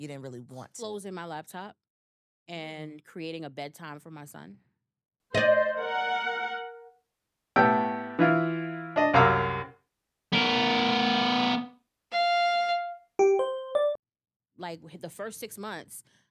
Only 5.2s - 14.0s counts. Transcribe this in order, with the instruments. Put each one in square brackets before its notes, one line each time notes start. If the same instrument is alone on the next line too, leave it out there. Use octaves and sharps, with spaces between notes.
[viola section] C5 [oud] D5 D#5
[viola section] A#4 F#5
[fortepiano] A2 A3 B3 G4 G5 E6
E3 E4 F4
D4 D#5
C2 F#2 F5 A#5 D6 E6
[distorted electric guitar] B3 A#4
[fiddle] F5
[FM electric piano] G4
C5
D5